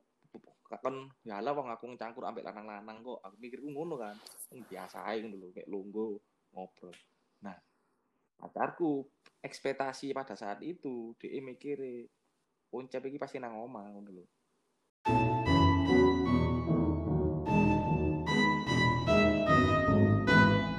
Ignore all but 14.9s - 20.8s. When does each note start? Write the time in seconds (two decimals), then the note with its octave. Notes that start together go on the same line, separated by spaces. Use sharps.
15.06 B1 B2 A3 E4 A4 A5
15.46 F#1 F#2 C#3 E3 B5
15.86 E2 C#3 F#3 B3 F#4 B5
16.26 E2 B2 F#3 C#6
16.67 E2 D#3 A3 E4
17.07 D#2 D#3 F#3
17.47 E1 E2 D#3 G#3 D#4 A5
17.87 D#2 D#3 F#3
18.27 D#3 G#3 B3 B5
18.66 E1 E2 B2 B5
19.07 D#2 D#3 G#3 D#4 E5
19.47 G#1 F#2 D#3 F#3 B3 D#5
19.87 G#1 G#2 F#3 A3
20.27 G#1 G#2 E3 B3 E4 B4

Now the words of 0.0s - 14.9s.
Kan ya lah wong aku ngcangkur ambek lanang-lanang kok. Aku mikirku ngono kan. Biasa ae ngono lho kayak lungguh ngobrol. Nah pacarku ekspektasi pada saat itu dia mikire Uncap iki pasti nang omah ngono lho.